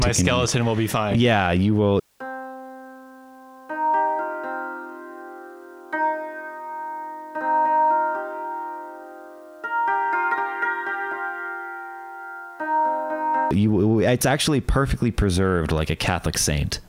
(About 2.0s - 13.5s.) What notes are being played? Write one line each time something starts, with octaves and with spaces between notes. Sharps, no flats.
C4
D#4
G4
F4
C4
D#4
D#4
C4
D#4
F4
G4
A#4
G4
F4
A#4
G4
A#4
G4
F4
D#4
C4
D#4
C4